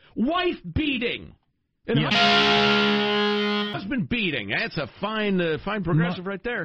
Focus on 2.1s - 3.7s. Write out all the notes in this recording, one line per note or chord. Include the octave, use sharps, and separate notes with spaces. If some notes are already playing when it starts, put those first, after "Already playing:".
G#3 F5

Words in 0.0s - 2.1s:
wife beating and Yeah.